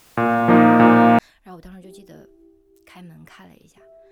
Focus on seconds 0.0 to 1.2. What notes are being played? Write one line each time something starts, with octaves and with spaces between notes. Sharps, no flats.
A#2
F3 A#3 D#4
A#2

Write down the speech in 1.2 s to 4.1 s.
然后我当时就记得开门看了一下，